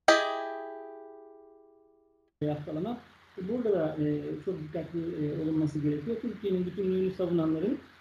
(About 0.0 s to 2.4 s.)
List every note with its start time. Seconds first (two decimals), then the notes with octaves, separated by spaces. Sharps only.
0.08 E4 G4 G#4 D#5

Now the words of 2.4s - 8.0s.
ve yaftalama. E, burada da e, çok dikkatli e, olunması gerekiyor. Türkiye'nin bütünlüğünü savunanların